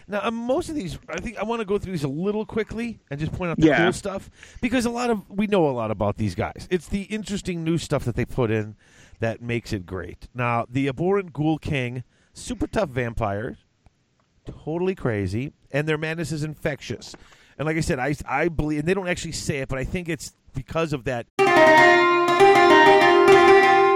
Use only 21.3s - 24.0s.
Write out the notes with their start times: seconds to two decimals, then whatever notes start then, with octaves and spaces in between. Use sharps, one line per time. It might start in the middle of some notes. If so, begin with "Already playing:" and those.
21.39 G4
21.47 F4
21.56 D#4
21.67 D#4
21.77 F4
22.28 F4
22.40 G4
22.55 F4
22.70 D#4
22.86 G4
23.01 F4
23.28 G4
23.32 F4
23.48 G4
23.63 F4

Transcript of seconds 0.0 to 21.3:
Now, um, most of these, I think I want to go through these a little quickly and just point out the Yeah. cool stuff because a lot of we know a lot about these guys. It's the interesting new stuff that they put in that makes it great. Now, the abhorrent ghoul king, super tough vampires, totally crazy, and their madness is infectious. And like I said, I I believe, and they don't actually say it, but I think it's because of that